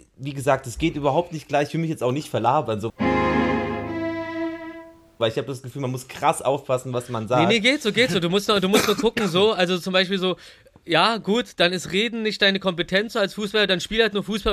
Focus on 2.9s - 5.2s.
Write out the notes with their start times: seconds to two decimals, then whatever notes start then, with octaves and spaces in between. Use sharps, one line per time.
3.00 D#2 G#2 C4 F4 G#4 C5
3.87 E4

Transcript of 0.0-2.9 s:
wie gesagt, es geht überhaupt nicht gleich, ich will mich jetzt auch nicht verlabern, so,